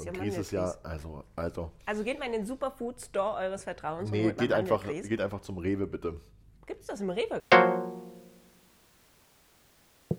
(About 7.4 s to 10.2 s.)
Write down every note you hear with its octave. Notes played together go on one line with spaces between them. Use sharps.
F3 F#3 A#3 F#4 C5 C#5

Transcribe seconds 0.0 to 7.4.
Ist und ja Grieß ist ja, also, also. Also geht mal in den Superfood Store eures Vertrauens und Nee, mal geht einfach, Mandelgrieß. geht einfach zum Rewe, bitte. Gibt's das im Rewe?